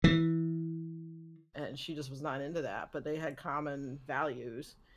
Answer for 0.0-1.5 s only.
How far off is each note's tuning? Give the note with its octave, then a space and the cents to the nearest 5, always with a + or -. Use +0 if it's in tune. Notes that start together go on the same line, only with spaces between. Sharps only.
E3 -10